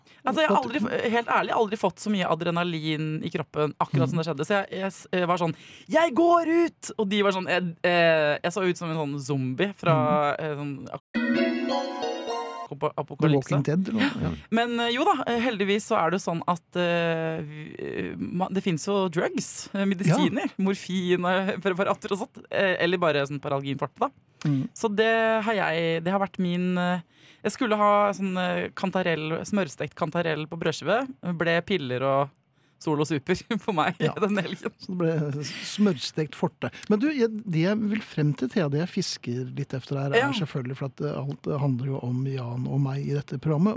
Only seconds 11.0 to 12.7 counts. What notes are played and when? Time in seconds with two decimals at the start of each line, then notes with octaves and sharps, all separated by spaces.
11.14 A#3 B3 D#4 C#5 A#6
11.34 B3 C#4 E4 F4 C#5 E5
11.69 C5 C#5 F#5 G#5 B5
12.02 A#4 D#5 F#5
12.27 A#4 F5 A#5 C6